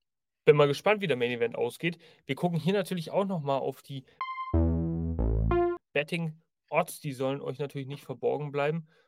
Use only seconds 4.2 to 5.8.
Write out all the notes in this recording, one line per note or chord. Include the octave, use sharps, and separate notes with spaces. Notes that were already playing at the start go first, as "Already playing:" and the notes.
C6
E2
A1
F4